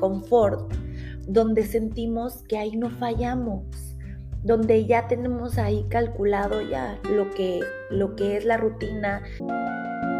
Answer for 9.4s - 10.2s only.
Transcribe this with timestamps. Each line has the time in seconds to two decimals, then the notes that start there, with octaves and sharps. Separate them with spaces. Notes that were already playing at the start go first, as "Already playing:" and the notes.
Already playing: F3 A#3 C#4
9.49 F5
9.67 F#5
9.85 F5
10.02 F3 A#3 C#4 F5